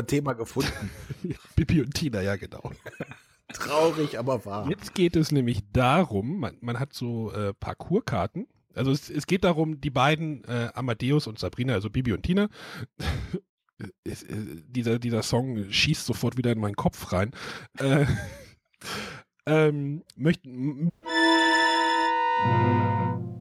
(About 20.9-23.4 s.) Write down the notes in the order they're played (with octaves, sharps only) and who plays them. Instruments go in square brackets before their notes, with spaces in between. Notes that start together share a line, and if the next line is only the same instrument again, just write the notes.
[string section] E4 B5 A6 [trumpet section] B4 A#5
[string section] G#2 B2 F3